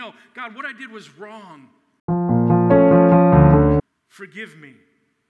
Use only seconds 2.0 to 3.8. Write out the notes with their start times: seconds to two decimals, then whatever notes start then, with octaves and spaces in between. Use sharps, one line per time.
2.08 F3
2.29 A#2
2.50 F3
2.70 A3 C#4 C#5
2.91 F3
3.12 F3
3.32 D2
3.53 D3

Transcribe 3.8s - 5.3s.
Forgive me.